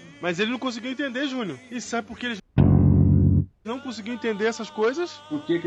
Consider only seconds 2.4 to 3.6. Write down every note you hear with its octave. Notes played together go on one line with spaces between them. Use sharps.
F#1 D2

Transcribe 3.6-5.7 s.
não conseguiam entender essas coisas? Por que, que